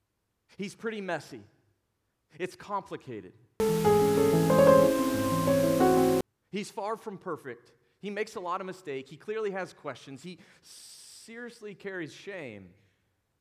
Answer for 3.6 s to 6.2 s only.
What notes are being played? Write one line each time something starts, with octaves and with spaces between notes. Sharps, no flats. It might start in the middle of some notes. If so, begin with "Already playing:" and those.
Already playing: G#3 A4
E3
G#2 G#4
C#4
C#4 A4
E3
G#3 C5
C#5
C#4 C5
E4
C4
G#2
E3
C4 C#5
E4
C4 F#4
C4